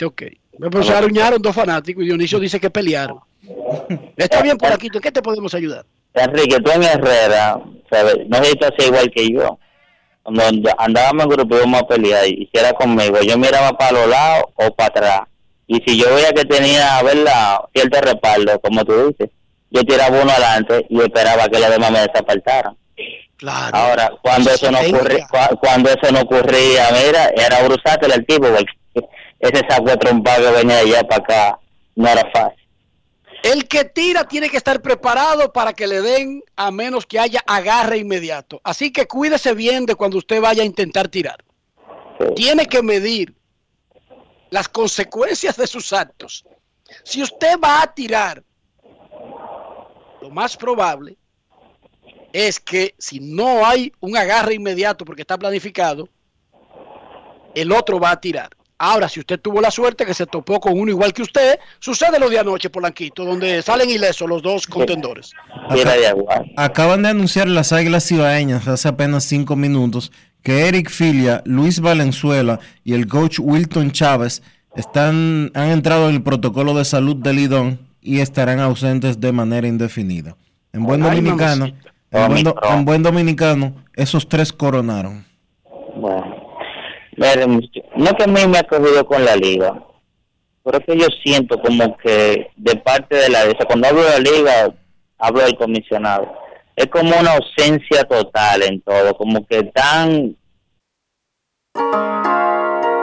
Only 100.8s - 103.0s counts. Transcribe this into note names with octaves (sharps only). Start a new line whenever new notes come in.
C#4 A#4 D5
G#3
C#4 F4 C5 F5
A#4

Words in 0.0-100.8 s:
ok. Pero se aruñaron dos fanáticos y Dionisio dice que pelearon. Está bien, por aquí, ¿en qué te podemos ayudar? Enrique, tú en Herrera, ¿sabes? no tú hacías igual que yo. Cuando and- andábamos en grupo íbamos a pelear, y si era conmigo, yo miraba para los lados o para atrás. Y si yo veía que tenía, ¿verdad?, cierto respaldo, como tú dices, yo tiraba uno adelante y esperaba que los demás me desapartaran. Claro. Ahora, cuando eso no ocurría, cua- cuando eso no ocurría, mira, era brusátil el tipo, porque ese saco de trompa que venía de allá para acá no era fácil. El que tira tiene que estar preparado para que le den a menos que haya agarre inmediato. Así que cuídese bien de cuando usted vaya a intentar tirar. Tiene que medir las consecuencias de sus actos. Si usted va a tirar, lo más probable es que si no hay un agarre inmediato porque está planificado, el otro va a tirar. Ahora, si usted tuvo la suerte que se topó con uno igual que usted, sucede lo de anoche, Polanquito, donde salen ilesos los dos contendores. Acaban de anunciar las Águilas Cibaeñas hace apenas cinco minutos que Eric Filia, Luis Valenzuela y el coach Wilton Chávez están, han entrado en el protocolo de salud del Lidón y estarán ausentes de manera indefinida. En buen Ay, dominicano, en buen, do- en buen dominicano, esos tres coronaron. Bueno, Muchacho, no que a mí me ha cogido con la liga, pero es que yo siento como que de parte de la, o sea, cuando hablo de la liga, hablo del comisionado, es como una ausencia total en todo, como que tan,